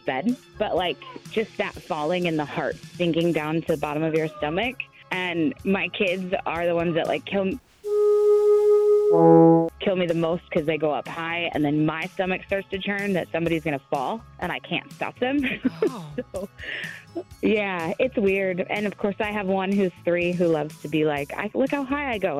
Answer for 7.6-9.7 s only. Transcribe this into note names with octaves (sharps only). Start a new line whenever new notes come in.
G#4
E3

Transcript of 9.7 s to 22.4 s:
kill me the most because they go up high, and then my stomach starts to churn that somebody's gonna fall, and I can't stop them. Oh. so, yeah, it's weird. And of course, I have one who's three who loves to be like, I, "Look how high I go,"